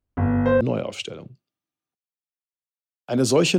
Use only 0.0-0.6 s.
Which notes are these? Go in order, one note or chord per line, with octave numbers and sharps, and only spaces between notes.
G1
C5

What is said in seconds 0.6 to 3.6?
Neuaufstellung. Eine solche